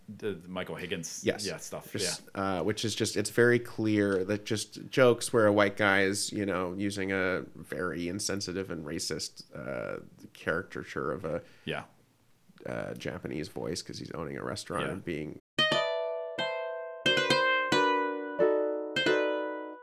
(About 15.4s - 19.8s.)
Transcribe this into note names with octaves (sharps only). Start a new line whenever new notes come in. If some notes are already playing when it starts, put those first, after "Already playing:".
D#5
B4 D5 E5 A5
B4 C5 E5 A5
D4 F#4 A#4 C5
B4
C5
D4 F#4 A#4 B4
D#4 F#4 A4 D5
C5
D#4 F#4 A4 B4 D5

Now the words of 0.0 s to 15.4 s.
the, the Michael Higgins, Yes. yeah, stuff. Just, yeah, uh, which is just it's very clear that just jokes where a white guy is you know using a very insensitive and racist uh, caricature of a yeah, uh, Japanese voice because he's owning a restaurant Yeah. and being